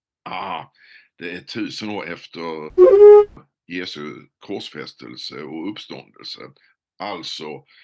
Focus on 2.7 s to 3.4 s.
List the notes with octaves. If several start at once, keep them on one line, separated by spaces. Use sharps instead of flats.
F#4
C5
G4
G#4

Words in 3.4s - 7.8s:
Jesu korsfästelse och uppståndelse. Alltså